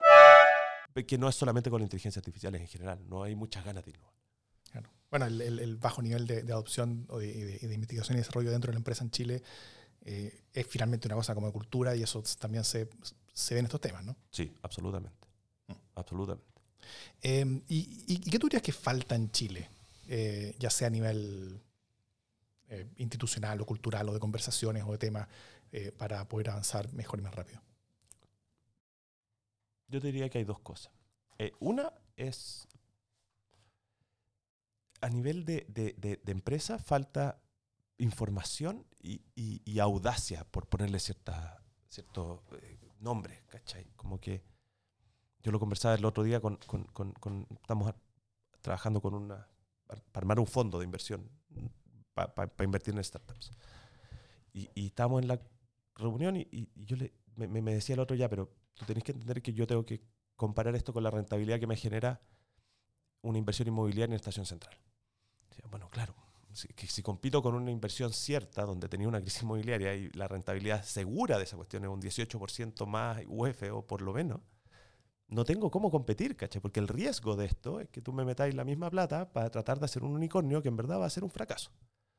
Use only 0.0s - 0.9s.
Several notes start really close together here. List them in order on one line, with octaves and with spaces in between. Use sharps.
E5 D5 G#5 F#5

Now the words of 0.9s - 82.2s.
que no es solamente con la inteligencia artificial en general, no hay muchas ganas de innovar. Bueno, el, el, bajo nivel de, adopción o de, investigación y desarrollo dentro de la empresa en Chile eh, es finalmente una cosa como de cultura y eso también se, se ve en estos temas, ¿no? Sí, absolutamente. Mm. Absolutamente. Em, y, qué tú dirías que falta en Chile? Eh, ya sea a nivel eh, institucional o cultural o de conversaciones o de temas eh, para poder avanzar mejor y más rápido? Yo te diría que hay dos cosas. Una es, a nivel de, de, empresa, falta información y, audacia, por ponerle cierta, cierto nombre, ¿cachai? Como que yo lo conversaba el otro día con, con, con estamos trabajando con una, para armar un fondo de inversión para invertir en startups. Y, y, estábamos en la reunión y, yo le, me, me, decía el otro ya, pero tú tenés que entender que yo tengo que comparar esto con la rentabilidad que me genera una inversión inmobiliaria en estación central. bueno, claro, si, que si compito con una inversión cierta, donde tenía una crisis inmobiliaria y la rentabilidad segura de esa cuestión es un 18% más UF o por lo menos, no tengo cómo competir, ¿cachai? Porque el riesgo de esto es que tú me metáis la misma plata para tratar de hacer un unicornio que en verdad va a ser un fracaso